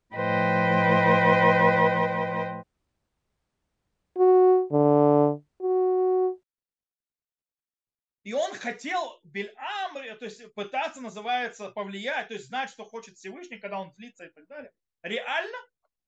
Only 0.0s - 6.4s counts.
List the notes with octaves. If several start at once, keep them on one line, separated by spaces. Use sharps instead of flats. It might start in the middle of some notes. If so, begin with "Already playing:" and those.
A2 F3 B4 C5 D#5 G5
F#4
D3
F#4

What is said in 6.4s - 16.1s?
И он хотел Бельам, то есть пытаться, называется, повлиять, то есть знать, что хочет Всевышний, когда он злится и так далее. Реально?